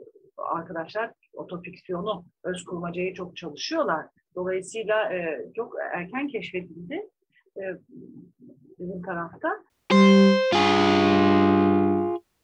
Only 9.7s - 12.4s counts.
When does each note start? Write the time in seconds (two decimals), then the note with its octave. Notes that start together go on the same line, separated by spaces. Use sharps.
9.92 G3 C5
10.52 G2 F4 G#4